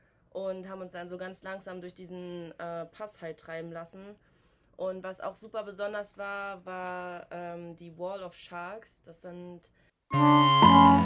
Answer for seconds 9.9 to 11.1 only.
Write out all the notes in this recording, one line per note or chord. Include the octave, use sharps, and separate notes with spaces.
C#3 D4 C6
F#2 F3 A3 C#4 B5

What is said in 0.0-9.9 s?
Und haben uns dann so ganz langsam durch diesen äh, Pass halt treiben lassen. Und was auch super besonders war, war ähm, die Wall of Sharks. Das sind